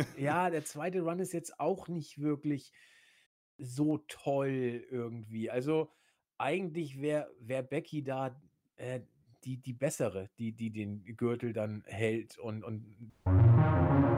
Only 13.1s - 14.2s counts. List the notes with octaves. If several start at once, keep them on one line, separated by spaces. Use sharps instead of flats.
F#2
A#2
D#3
F2
C#3
A#2